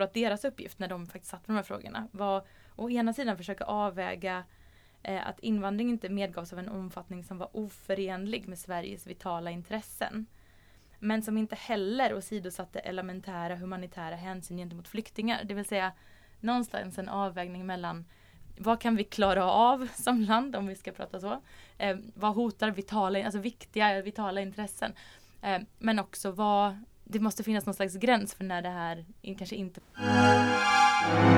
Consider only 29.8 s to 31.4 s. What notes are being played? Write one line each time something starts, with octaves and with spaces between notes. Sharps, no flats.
G#2 B3 G#5 F6 G6
G5 G#5 C6 D6 F6
G#2 E3 F3 C4 F#5